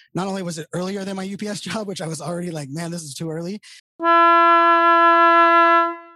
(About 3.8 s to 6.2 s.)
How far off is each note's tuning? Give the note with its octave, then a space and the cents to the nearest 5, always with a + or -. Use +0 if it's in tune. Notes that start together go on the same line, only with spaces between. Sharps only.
E4 +40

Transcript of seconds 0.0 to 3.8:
not only was it earlier than my UPS job, which I was already like, man, this is too early,